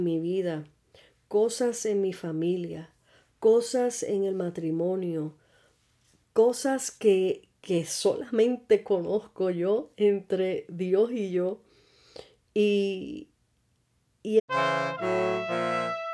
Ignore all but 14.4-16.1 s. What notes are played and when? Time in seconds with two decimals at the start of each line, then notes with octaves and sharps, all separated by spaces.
14.50 C#3 E3 C5
14.99 A2 F#3 E5
15.48 A#2 F3